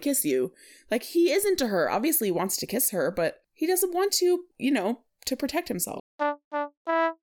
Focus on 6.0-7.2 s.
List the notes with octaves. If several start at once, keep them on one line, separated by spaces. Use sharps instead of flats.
D4
D4
E4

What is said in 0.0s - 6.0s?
kiss you. Like he is into her, obviously he wants to kiss her, but he doesn't want to, you know, to protect himself.